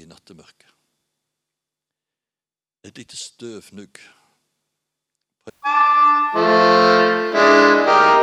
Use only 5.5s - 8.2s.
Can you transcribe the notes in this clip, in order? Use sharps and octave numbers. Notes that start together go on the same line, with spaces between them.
A5 D6
F3 A3
G#3 D4 E4
G4 A#4 D#5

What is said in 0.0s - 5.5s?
i nattemørket. Et lite støvnugg på